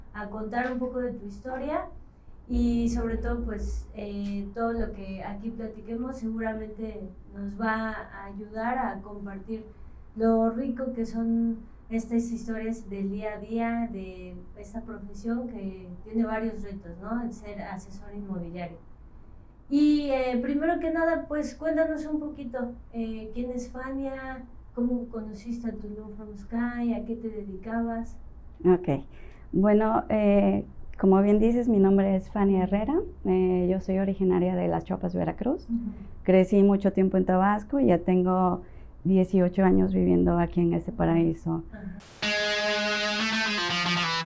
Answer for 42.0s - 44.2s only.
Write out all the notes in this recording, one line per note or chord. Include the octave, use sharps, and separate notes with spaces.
G#3
A3
A3
G#3
F3
F3
F3
F3
E3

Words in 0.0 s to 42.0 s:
a contar un poco de tu historia y sobre todo pues eh, todo lo que aquí platiquemos seguramente nos va a ayudar a compartir lo rico que son estas historias del día a día de esta profesión que tiene varios retos, ¿no? El ser asesor inmobiliario. Y eh, primero que nada, pues cuéntanos un poquito eh, quién es Fania, cómo conociste a Tulum From Sky, a qué te dedicabas. Ok, bueno, eh, como bien dices, mi nombre es Fania Herrera, yo soy originaria de Las Chopas, Veracruz. Crecí mucho tiempo en Tabasco y ya tengo 18 años viviendo aquí en este paraíso.